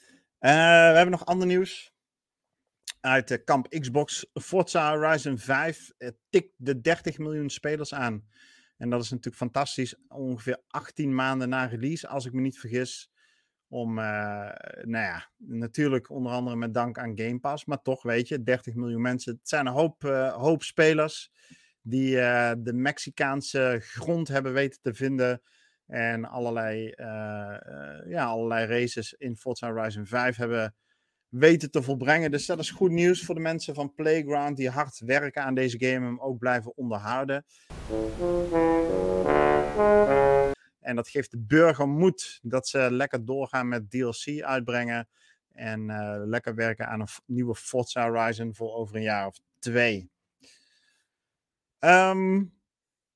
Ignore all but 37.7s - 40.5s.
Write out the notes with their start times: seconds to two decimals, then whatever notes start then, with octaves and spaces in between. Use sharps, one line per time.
37.89 A2
38.19 F3
38.51 E3
38.89 F#2
39.24 D2
39.76 G#3
40.06 C#3